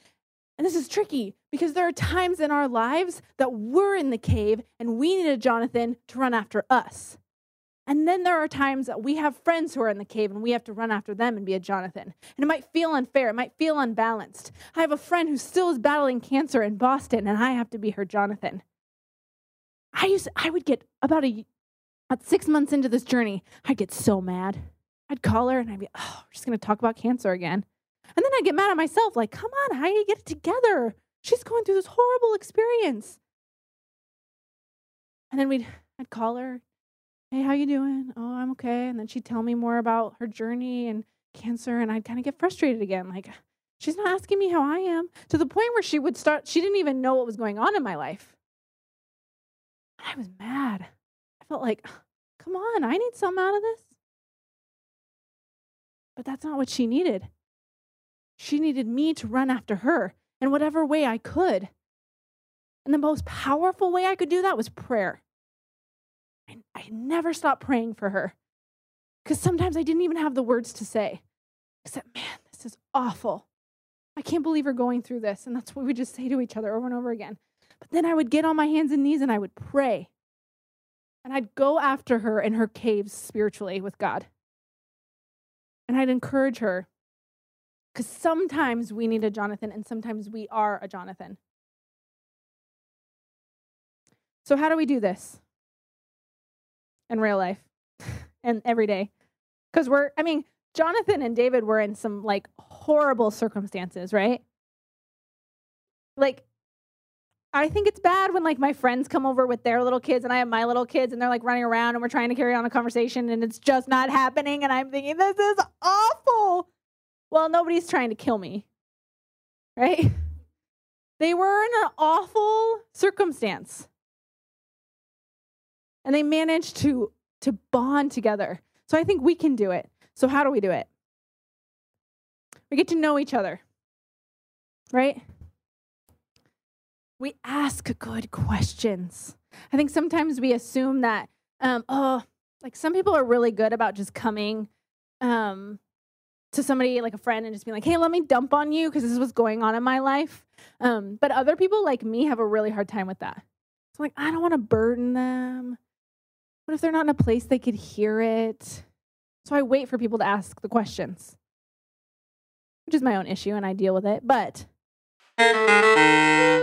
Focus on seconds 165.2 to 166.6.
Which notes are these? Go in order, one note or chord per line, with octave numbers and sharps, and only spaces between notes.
A#3 A4
A3
G#3
A3
D#3
A#4
B4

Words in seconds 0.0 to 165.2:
And this is tricky because there are times in our lives that we're in the cave and we need a Jonathan to run after us. And then there are times that we have friends who are in the cave and we have to run after them and be a Jonathan. And it might feel unfair, it might feel unbalanced. I have a friend who still is battling cancer in Boston and I have to be her Jonathan. I used I would get about a about six months into this journey, I'd get so mad. I'd call her and I'd be, oh, we're just gonna talk about cancer again. And then I'd get mad at myself, like, come on, Heidi, get it together. She's going through this horrible experience. And then we'd I'd call her, hey, how you doing? Oh, I'm okay. And then she'd tell me more about her journey and cancer, and I'd kind of get frustrated again, like, she's not asking me how I am, to the point where she would start, she didn't even know what was going on in my life. I was mad. I felt like, come on, I need some out of this. But that's not what she needed. She needed me to run after her in whatever way I could. And the most powerful way I could do that was prayer. I, I never stopped praying for her because sometimes I didn't even have the words to say, except, man, this is awful. I can't believe we're going through this. And that's what we just say to each other over and over again. But then I would get on my hands and knees and I would pray. And I'd go after her in her caves spiritually with God. And I'd encourage her because sometimes we need a Jonathan and sometimes we are a Jonathan. So, how do we do this in real life and every day? Because we're, I mean, Jonathan and David were in some like horrible circumstances, right? Like, I think it's bad when like my friends come over with their little kids and I have my little kids and they're like running around and we're trying to carry on a conversation and it's just not happening and I'm thinking this is awful. Well, nobody's trying to kill me. Right? They were in an awful circumstance. And they managed to to bond together. So I think we can do it. So how do we do it? We get to know each other. Right? We ask good questions. I think sometimes we assume that, um, oh, like some people are really good about just coming um, to somebody like a friend and just being like, hey, let me dump on you because this is what's going on in my life. Um, but other people like me have a really hard time with that. So, like, I don't want to burden them. What if they're not in a place they could hear it? So I wait for people to ask the questions, which is my own issue and I deal with it. But